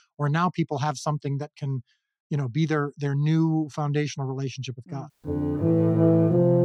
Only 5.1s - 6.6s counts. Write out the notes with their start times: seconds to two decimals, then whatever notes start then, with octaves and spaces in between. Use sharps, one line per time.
5.25 F2 D3
5.61 A2 E3
5.95 E3
6.30 C3 F3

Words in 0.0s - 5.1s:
Or now people have something that can, you know, be their their new foundational relationship with God.